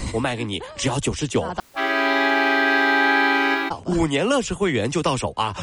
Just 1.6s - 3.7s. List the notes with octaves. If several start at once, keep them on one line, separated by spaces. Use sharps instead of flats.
C#4 E4 G4 G#4